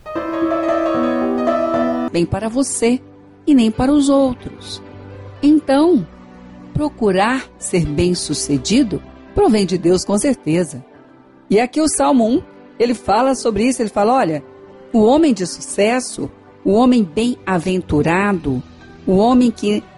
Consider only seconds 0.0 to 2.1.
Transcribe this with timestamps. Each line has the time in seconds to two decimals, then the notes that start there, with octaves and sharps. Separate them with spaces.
0.06 D#5
0.15 E4 C5 D5
0.33 C#5 D#5
0.42 E4
0.51 D5 E5
0.63 D#5
0.68 E4 D5 E5
0.86 C#5 D#5
0.94 B3
1.03 C#5 D#5
1.21 G4
1.38 D#5
1.47 E4 D5 E5
1.74 B3 D5 E5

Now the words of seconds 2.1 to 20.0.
bem para você e nem para os outros. Então, procurar ser bem-sucedido provém de Deus com certeza. E aqui o Salmo 1, ele fala sobre isso, ele fala, olha, o homem de sucesso, o homem bem-aventurado, o homem que